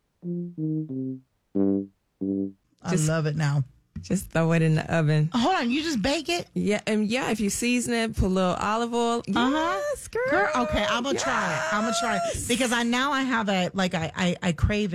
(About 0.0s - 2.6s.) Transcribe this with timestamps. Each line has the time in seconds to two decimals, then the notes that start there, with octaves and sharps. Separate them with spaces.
0.24 F3
0.57 D#3
0.89 C3
1.55 G2
2.21 G2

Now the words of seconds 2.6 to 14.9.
I just- love it now. Just throw it in the oven. Hold on, you just bake it. Yeah, and yeah, if you season it, put a little olive oil. Yes, girl. Uh-huh. Girl, okay, I'm gonna try it. I'm gonna try it because I now I have a like I I, I crave